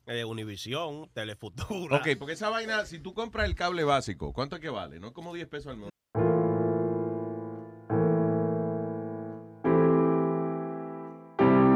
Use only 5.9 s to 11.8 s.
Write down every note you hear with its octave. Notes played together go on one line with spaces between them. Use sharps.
A2 E3 A#3 F4
A2 E3 A#3
E3 A3 C4 E4 G4
C3 G3 C4 E4 G4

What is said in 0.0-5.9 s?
Eh, Univisión, Telefutura. Ok, porque esa vaina, si tú compras el cable básico, ¿cuánto es que vale? No es como 10 pesos al mes.